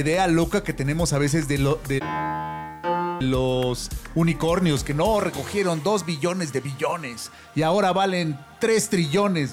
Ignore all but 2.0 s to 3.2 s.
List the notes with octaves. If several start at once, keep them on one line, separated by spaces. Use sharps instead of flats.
D#2
F3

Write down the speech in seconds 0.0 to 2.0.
idea loca que tenemos a veces de, lo- de